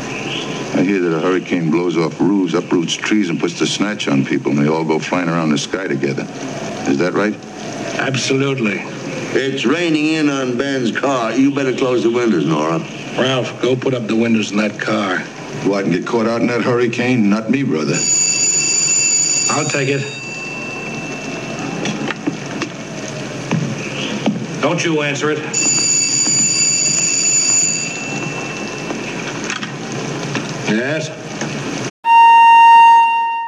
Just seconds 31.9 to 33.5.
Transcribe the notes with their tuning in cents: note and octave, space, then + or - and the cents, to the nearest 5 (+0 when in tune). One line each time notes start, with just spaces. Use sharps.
A#5 -15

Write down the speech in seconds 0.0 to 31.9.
I hear that a hurricane blows off roofs, uproots trees, and puts the snatch on people, and they all go flying around the sky together. Is that right? Absolutely. It's raining in on Ben's car. You better close the windows, Nora. Ralph, go put up the windows in that car. Go out and get caught out in that hurricane? Not me, brother. I'll take it. Don't you answer it. Yes?